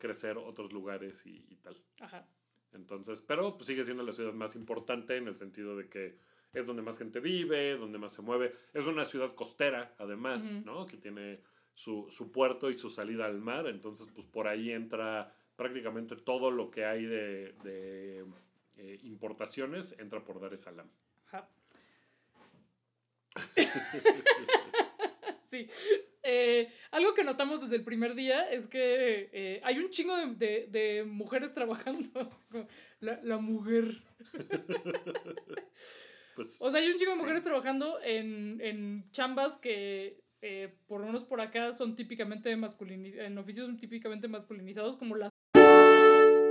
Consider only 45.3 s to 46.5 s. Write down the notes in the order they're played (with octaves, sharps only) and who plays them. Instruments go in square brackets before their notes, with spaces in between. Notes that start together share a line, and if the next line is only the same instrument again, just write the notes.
[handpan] D4 F#4 [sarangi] A4